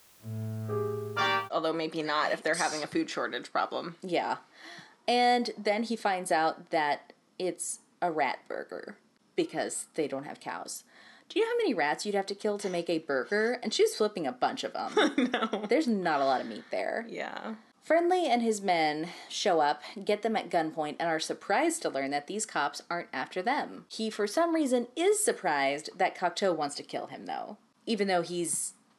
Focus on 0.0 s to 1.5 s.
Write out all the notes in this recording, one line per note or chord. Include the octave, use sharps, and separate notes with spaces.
A2
G4 G#4
A#3 G4 D5 G5 C#6 F6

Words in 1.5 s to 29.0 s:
although maybe not if they're having a food shortage problem. yeah. And then he finds out that it's a rat burger because they don't have cows. Do you know how many rats you'd have to kill to make a burger? And she's flipping a bunch of them. no. There's not a lot of meat there. Yeah. Friendly and his men show up, get them at gunpoint, and are surprised to learn that these cops aren't after them. He, for some reason, is surprised that Cocteau wants to kill him, though, even though he's